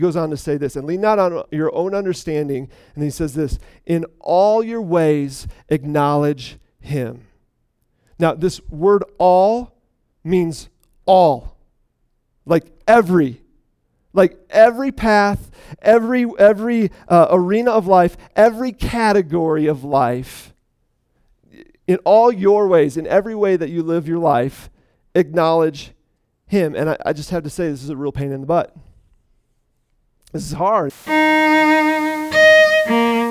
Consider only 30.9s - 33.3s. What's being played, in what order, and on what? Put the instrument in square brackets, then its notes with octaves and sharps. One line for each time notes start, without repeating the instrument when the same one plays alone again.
[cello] D#4
D#5
A#3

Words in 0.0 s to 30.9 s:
goes on to say this and lean not on your own understanding and he says this in all your ways acknowledge him. Now this word all means all. Like every like every path every every uh, arena of life every category of life in all your ways in every way that you live your life acknowledge him. And I, I just have to say this is a real pain in the butt this is hard,